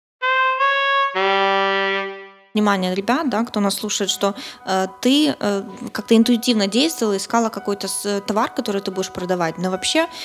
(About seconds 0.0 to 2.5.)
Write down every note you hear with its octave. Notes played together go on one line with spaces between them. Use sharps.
C5
C#5
G3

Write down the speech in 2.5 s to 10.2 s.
внимание ребят, да, кто нас слушает, что э, ты э, как-то интуитивно действовала, искала какой-то товар, который ты будешь продавать, но вообще,